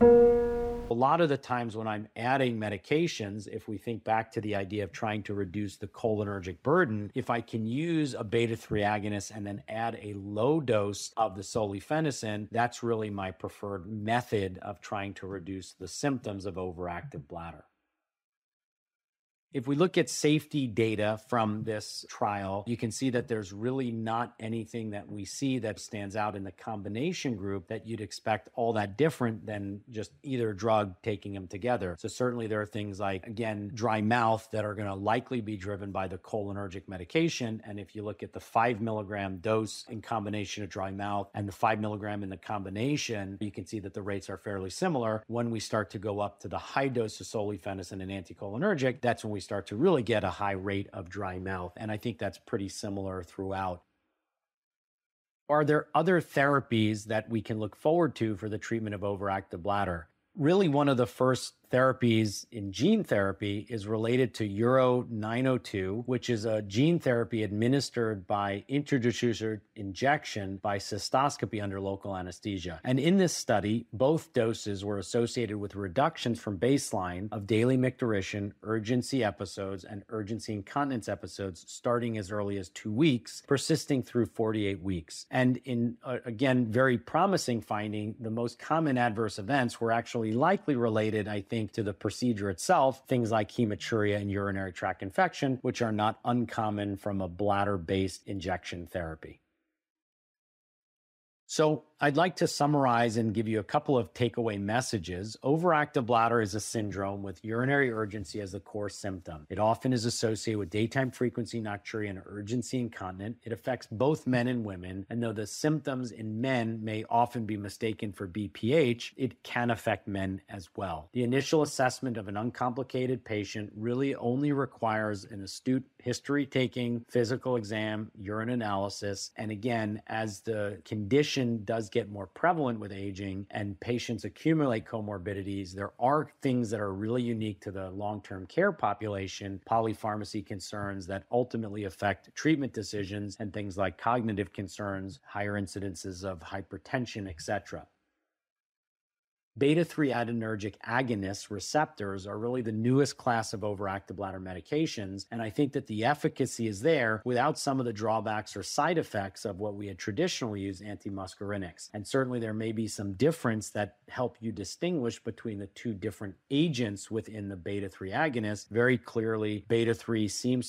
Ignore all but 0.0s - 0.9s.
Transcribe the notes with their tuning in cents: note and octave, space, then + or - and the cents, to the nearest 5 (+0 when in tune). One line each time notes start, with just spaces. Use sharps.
A#3 +40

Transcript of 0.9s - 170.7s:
a lot of the times when I'm adding medications, if we think back to the idea of trying to reduce the cholinergic burden, if I can use a beta 3 agonist and then add a low dose of the solifenacin, that's really my preferred method of trying to reduce the symptoms of overactive bladder. If we look at safety data from this trial, you can see that there's really not anything that we see that stands out in the combination group that you'd expect all that different than just either drug taking them together. So, certainly, there are things like, again, dry mouth that are going to likely be driven by the cholinergic medication. And if you look at the five milligram dose in combination of dry mouth and the five milligram in the combination, you can see that the rates are fairly similar. When we start to go up to the high dose of solifenacin and anticholinergic, that's when we start to really get a high rate of dry mouth. And I think that's pretty similar throughout. Are there other therapies that we can look forward to for the treatment of overactive bladder? Really, one of the first therapies in gene therapy is related to URO 902, which is a gene therapy administered by intradermal injection by cystoscopy under local anesthesia. And in this study, both doses were associated with reductions from baseline of daily micturition, urgency episodes, and urgency incontinence episodes starting as early as two weeks, persisting through 48 weeks. And in, uh, again, very promising finding, the most common adverse events were actually likely related, I think, to the procedure itself, things like hematuria and urinary tract infection, which are not uncommon from a bladder based injection therapy. So, I'd like to summarize and give you a couple of takeaway messages. Overactive bladder is a syndrome with urinary urgency as the core symptom. It often is associated with daytime frequency nocturia and urgency incontinent. It affects both men and women, and though the symptoms in men may often be mistaken for BPH, it can affect men as well. The initial assessment of an uncomplicated patient really only requires an astute history taking, physical exam, urine analysis, and again, as the condition does get more prevalent with aging and patients accumulate comorbidities, there are things that are really unique to the long term care population, polypharmacy concerns that ultimately affect treatment decisions, and things like cognitive concerns, higher incidences of hypertension, etc. Beta 3 adrenergic agonist receptors are really the newest class of overactive bladder medications. And I think that the efficacy is there without some of the drawbacks or side effects of what we had traditionally used antimuscarinics. And certainly there may be some difference that help you distinguish between the two different agents within the beta 3 agonist. Very clearly, beta 3 seems